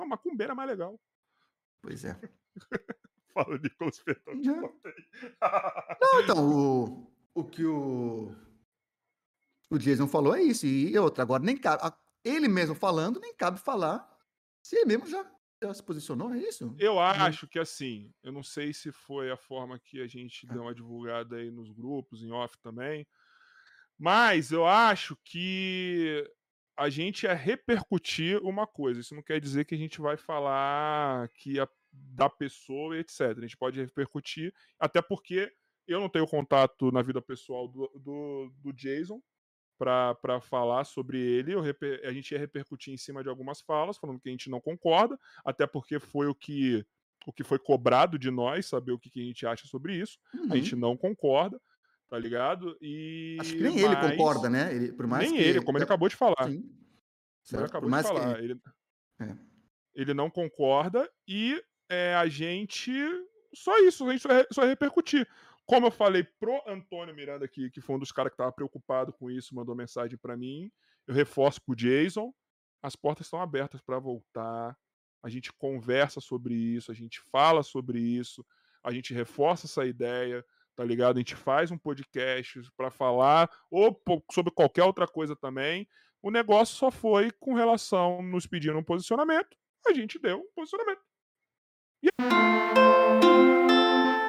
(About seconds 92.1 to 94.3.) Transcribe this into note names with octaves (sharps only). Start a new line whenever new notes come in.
B3
A3 F4
A3 C5
C4 F4
A4
C4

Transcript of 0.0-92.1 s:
Não, macumbeira é mais legal. Pois é. Fala, Nicolas Petão. não, então, o, o que o, o Jason falou é isso. E outra, agora nem cabe. Ele mesmo falando, nem cabe falar se ele mesmo já, já se posicionou, é isso? Eu acho que assim, eu não sei se foi a forma que a gente deu uma divulgada aí nos grupos, em off também, mas eu acho que a gente é repercutir uma coisa. Isso não quer dizer que a gente vai falar que a, da pessoa e etc. A gente pode repercutir, até porque eu não tenho contato na vida pessoal do, do, do Jason, para falar sobre ele. Eu, a gente ia repercutir em cima de algumas falas, falando que a gente não concorda, até porque foi o que, o que foi cobrado de nós, saber o que, que a gente acha sobre isso. Uhum. A gente não concorda, tá ligado? E... Acho que nem Mas... ele concorda, né? Ele, por mais nem que... ele, como ele acabou de falar. Sim. Ele acabou de falar. Que... Ele... É. ele não concorda e é, a gente. Só isso, a gente só, só repercutir. Como eu falei pro Antônio Miranda aqui, que foi um dos caras que estava preocupado com isso, mandou mensagem para mim, eu reforço pro Jason, as portas estão abertas para voltar. A gente conversa sobre isso, a gente fala sobre isso, a gente reforça essa ideia, tá ligado? A gente faz um podcast para falar ou sobre qualquer outra coisa também. O negócio só foi com relação nos pedindo um posicionamento, a gente deu um posicionamento. E